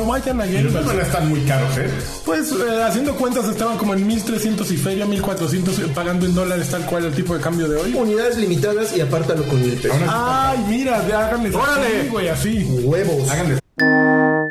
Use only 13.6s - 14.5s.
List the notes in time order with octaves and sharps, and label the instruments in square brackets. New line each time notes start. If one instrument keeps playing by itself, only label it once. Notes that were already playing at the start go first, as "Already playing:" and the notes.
[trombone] D#3 [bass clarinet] C4 [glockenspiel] A6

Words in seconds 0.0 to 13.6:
vayan a los Gamers. no están muy caros, ¿eh? Pues eh, haciendo cuentas estaban como en 1300 y feria, 1400 eh, pagando en dólares tal cual el tipo de cambio de hoy. Unidades limitadas y apártalo con mil pesos. Ay, mira, háganles así, güey, así. Huevos. Háganles